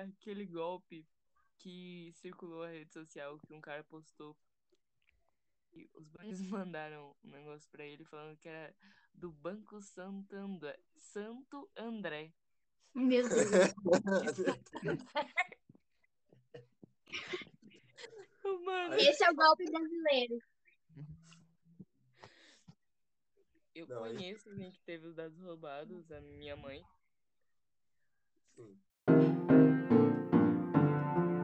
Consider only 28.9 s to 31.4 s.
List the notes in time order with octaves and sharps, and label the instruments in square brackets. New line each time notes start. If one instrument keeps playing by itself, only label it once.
[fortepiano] C3 D#3 [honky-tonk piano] F3
[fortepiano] C3 D#3 [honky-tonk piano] C4
[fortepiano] A#2 D3 [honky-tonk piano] C4
[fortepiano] G2 A#2 [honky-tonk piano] F3
[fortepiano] G2 [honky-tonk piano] D3
[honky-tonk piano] F3